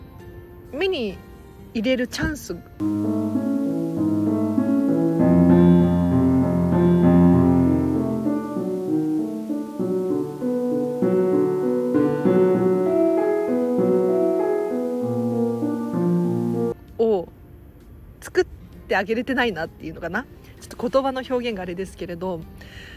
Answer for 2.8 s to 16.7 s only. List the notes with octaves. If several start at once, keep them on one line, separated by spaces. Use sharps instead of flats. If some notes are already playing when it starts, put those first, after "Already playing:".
Already playing: G#2
A3
C#4
E3
G#2
A3
C#4
E3
F2
F3
F2
C3
F2
F3
F2
C3
D#3
A3
D4
F#3
D#3
A3
D4
F#3
D3
B3
D3
F#3
D3
B3
D3
F#3
F#3
E4
G#4
B3
F#3
E4
G#4
B3
A#2
A#3
D4
F3
A#2
A#3